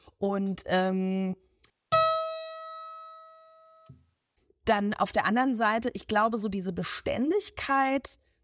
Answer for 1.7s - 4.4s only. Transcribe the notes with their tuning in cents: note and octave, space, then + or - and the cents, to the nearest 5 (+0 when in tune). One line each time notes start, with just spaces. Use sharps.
E5 -40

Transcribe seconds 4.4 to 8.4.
dann auf der anderen Seite, ich glaube, so diese Beständigkeit